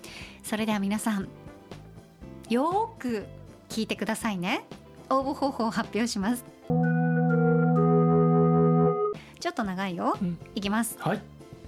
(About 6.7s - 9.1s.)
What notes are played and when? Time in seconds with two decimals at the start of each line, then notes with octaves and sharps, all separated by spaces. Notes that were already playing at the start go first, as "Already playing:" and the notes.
Already playing: E3 B3
6.84 B4
7.30 A#4
7.76 G#4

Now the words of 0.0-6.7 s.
それでは皆さんよく聞いてくださいね。応募方法を発表します。